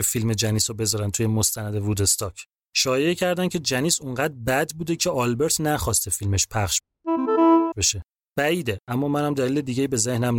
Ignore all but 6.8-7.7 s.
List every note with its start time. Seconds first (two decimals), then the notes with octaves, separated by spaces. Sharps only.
7.07 E4
7.17 C4
7.27 A4
7.37 E4